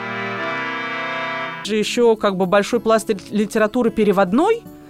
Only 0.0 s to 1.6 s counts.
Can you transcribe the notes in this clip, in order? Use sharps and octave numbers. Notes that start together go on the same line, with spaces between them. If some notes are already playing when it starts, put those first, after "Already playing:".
Already playing: A#2 G3 A#3 E4
C3 E3 A#3 E4 D5
C5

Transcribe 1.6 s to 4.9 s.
же еще как бы большой пласт литературы переводной,